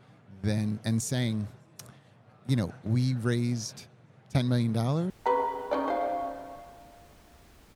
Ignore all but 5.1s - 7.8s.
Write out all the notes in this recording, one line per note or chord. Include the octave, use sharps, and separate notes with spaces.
C#3 B4 A#5
C#4 D#4 D5
C5 F5